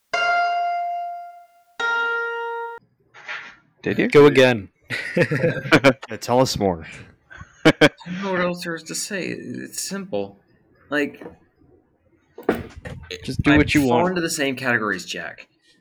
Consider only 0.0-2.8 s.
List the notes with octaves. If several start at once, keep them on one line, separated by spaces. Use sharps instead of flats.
F5
A#4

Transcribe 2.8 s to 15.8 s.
Did you? Go again. Yeah, tell us more. I don't know what else there is to say. It's simple. Like, Just do I what you fall want. into the same categories, Jack.